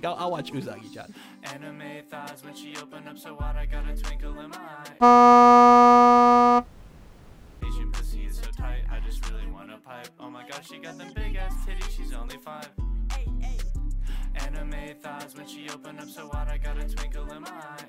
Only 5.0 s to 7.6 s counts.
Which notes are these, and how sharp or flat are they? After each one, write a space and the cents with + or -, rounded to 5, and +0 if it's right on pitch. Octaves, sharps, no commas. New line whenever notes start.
B3 -30